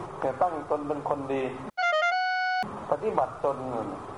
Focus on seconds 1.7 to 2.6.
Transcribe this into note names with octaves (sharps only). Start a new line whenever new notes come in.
F#5
F5
D#5
F5
F#5